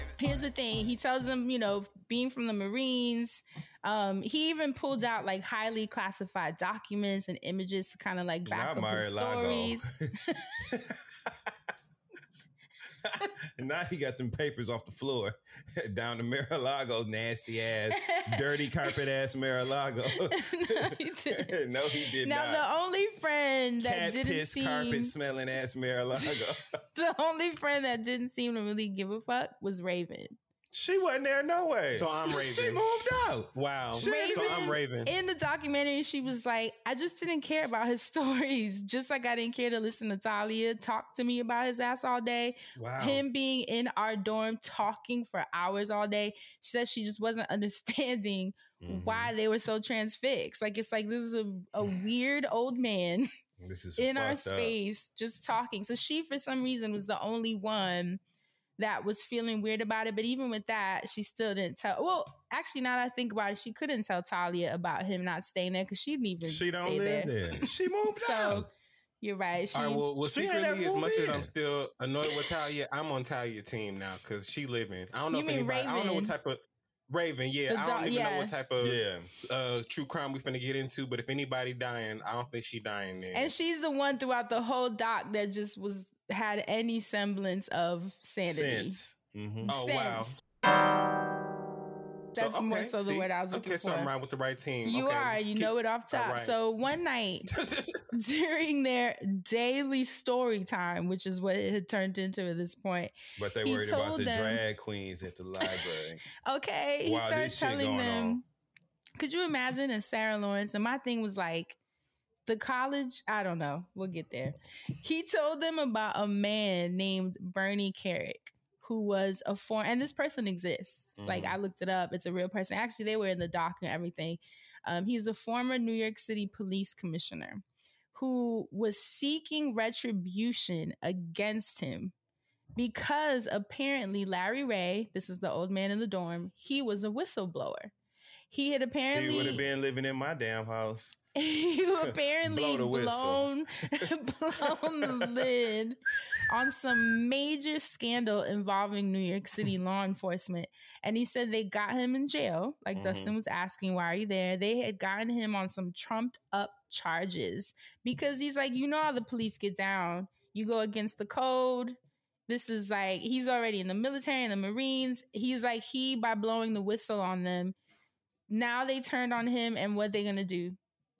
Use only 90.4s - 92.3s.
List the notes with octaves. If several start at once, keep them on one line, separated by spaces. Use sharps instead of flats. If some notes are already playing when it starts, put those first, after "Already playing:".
D#3 F#3 G3 B3 C5 G5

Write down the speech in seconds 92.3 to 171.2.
That's more so the see? word I was looking okay, so for. I'm right with the right team. You Okay, are. You keep- know it off top. All right. So one night during their daily story time, which is what it had turned into at this point. But they he worried about told the them- drag queens at the library. Okay, he While started telling them. on. Could you imagine as Sarah Lawrence? And my thing was like, the college. I don't know. We'll get there. He told them about a man named Bernie Kerik, who was a foreign, and this person exists. Like Mhm. I looked it up. It's a real person. Actually, they were in the doc and everything. Um, he's a former New York City police commissioner who was seeking retribution against him because apparently Larry Ray, this is the old man in the dorm, he was a whistleblower. He had apparently he would have been living in my damn house. you apparently blown blown the lid on some major scandal involving New York City law enforcement. And he said they got him in jail. Like Mhm. Dustin was asking, why are you there? They had gotten him on some trumped up charges because he's like, you know how the police get down. You go against the code. This is like he's already in the military and the Marines. He's like he by blowing the whistle on them. Now they turned on him, and what they gonna do?